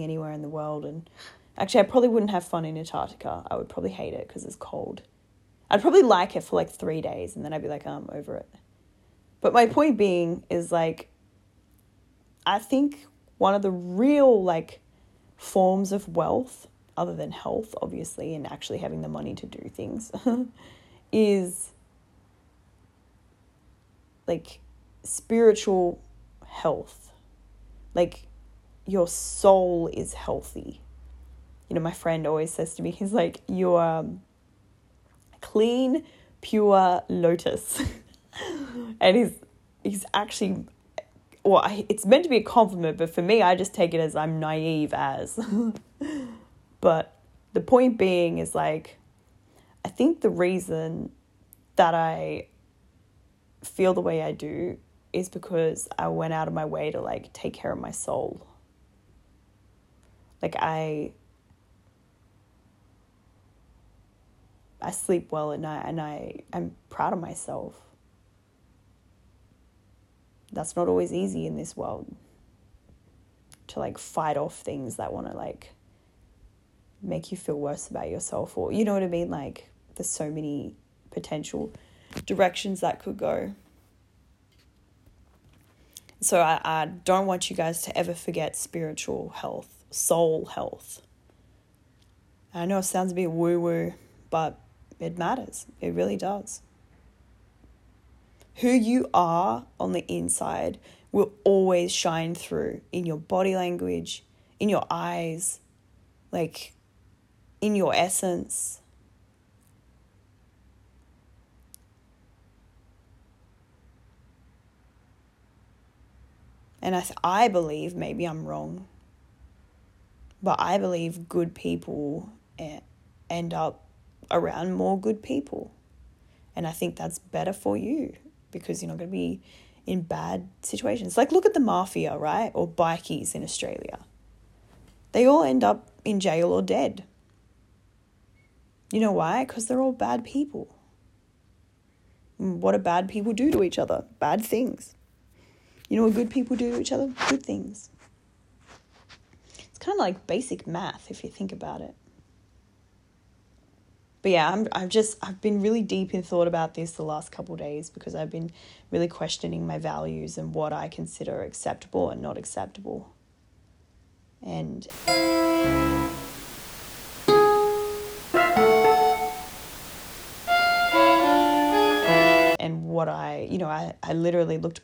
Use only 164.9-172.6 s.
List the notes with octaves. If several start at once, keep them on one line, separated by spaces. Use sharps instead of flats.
E4 C5 F5
C#2
G#4
F4 E5 F5
A3 F#5
A4
F5
E4 C#5
D4 F4
G#4 G#5
E3 F4 E5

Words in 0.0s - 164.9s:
anywhere in the world. And actually, I probably wouldn't have fun in Antarctica. I would probably hate it because it's cold. I'd probably like it for like three days and then I'd be like, oh, I'm over it. But my point being is like, I think one of the real like forms of wealth other than health, obviously, and actually having the money to do things, is like spiritual health. Like your soul is healthy. You know, my friend always says to me, he's like, You're um, clean, pure lotus. and he's he's actually well, it's meant to be a compliment, but for me, I just take it as I'm naive as. But the point being is like, I think the reason that I feel the way I do is because I went out of my way to like take care of my soul. Like I I sleep well at night and I I'm proud of myself. That's not always easy in this world to like fight off things that want to like make you feel worse about yourself or you know what I mean like there's so many potential directions that could go. So I, I don't want you guys to ever forget spiritual health, soul health. I know it sounds a bit woo woo, but it matters. It really does. Who you are on the inside will always shine through in your body language, in your eyes, like in your essence. And I, I believe, maybe I'm wrong, but I believe good people end up around more good people. And I think that's better for you because you're not going to be in bad situations. Like, look at the mafia, right? Or bikies in Australia. They all end up in jail or dead. You know why? Because they're all bad people. Mm, what do bad people do to each other? Bad things. You know what good people do to each other? Good things. It's kind of like basic math if you think about it. But yeah, I'm I've just I've been really deep in thought about this the last couple days because I've been really questioning my values and what I consider acceptable and not acceptable. And